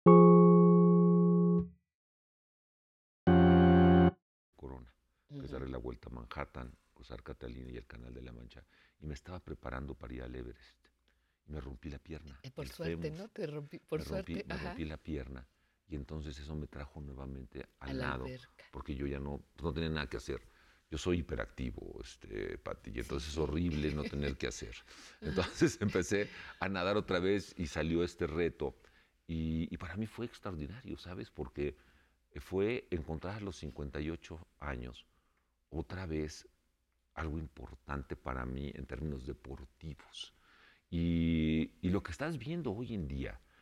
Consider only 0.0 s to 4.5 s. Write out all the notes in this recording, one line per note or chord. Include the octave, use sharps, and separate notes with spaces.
F3 G#4 C#6
F2 F3 C#4 G4 F#5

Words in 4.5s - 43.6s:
corona, que es darle la vuelta a Manhattan, cruzar Catalina y el Canal de la Mancha. Y me estaba preparando para ir al Everest. Y me rompí la pierna. Eh, por el suerte. ¿no? Te rompí, por me rompí, suerte. me rompí la pierna. Y entonces eso me trajo nuevamente A al la lado, alberca. porque yo ya no, no tenía nada que hacer. Yo soy hiperactivo, este, Pati, y entonces es horrible no tener que hacer. Entonces empecé a nadar otra vez y salió este reto. Y, y para mí fue extraordinario, ¿sabes? Porque fue encontrar a los 58 años otra vez algo importante para mí en términos deportivos. Y, y lo que estás viendo hoy en día,